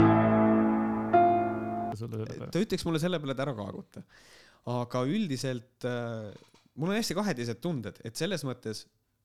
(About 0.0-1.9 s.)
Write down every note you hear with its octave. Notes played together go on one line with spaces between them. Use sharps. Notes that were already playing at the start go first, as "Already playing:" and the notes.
Already playing: A1 A2 E3 E4
F4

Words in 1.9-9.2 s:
ta sulle selle peale. ta ütleks mulle selle peale, et ära kaaguta. aga üldiselt äh, mul on hästi kahetised tunded, et selles mõttes